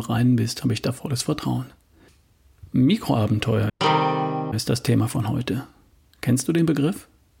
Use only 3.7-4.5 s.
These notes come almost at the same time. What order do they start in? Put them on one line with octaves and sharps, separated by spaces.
G3 D#3 C3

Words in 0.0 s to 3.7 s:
Reinen bist, habe ich da volles Vertrauen. Mikroabenteuer